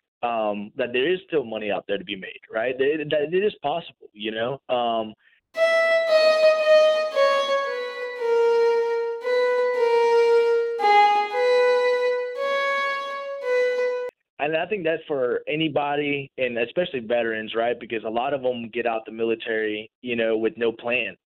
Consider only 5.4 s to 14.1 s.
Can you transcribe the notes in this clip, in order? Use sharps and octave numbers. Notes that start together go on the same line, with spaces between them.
E5
D#5
D#5
C#5
B4
A#4
B4
A#4
G#4
B4
C#5
B4